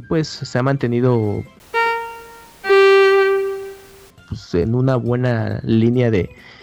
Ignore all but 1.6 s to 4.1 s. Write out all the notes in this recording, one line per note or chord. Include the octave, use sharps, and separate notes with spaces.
A#4
G4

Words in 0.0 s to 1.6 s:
pues se ha mantenido